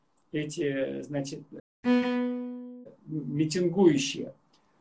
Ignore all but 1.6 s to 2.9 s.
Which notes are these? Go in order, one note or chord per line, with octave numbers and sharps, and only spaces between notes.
B3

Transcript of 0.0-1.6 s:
эти, значит,